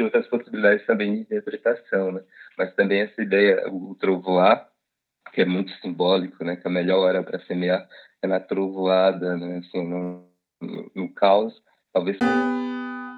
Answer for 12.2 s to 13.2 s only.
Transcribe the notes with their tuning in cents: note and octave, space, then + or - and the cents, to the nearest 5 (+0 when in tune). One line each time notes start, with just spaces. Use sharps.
B3 +15 G4 +30